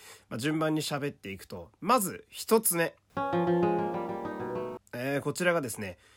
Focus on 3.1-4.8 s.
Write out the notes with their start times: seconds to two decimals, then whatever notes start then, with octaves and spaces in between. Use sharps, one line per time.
3.17 C#4
3.33 F3
3.47 F3
3.63 G#3
3.78 A#3
3.94 G3
4.09 G3
4.25 D#4
4.40 B2
4.55 A3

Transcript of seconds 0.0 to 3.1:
まあ、順番に喋っていくと、まず1つ目、